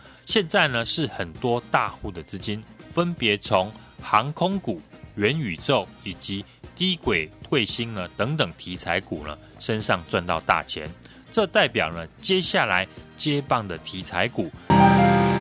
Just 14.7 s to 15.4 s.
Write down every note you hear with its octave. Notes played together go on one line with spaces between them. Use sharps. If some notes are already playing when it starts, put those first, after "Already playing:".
Already playing: F2 C3 E3 G3 A#5
G5
F5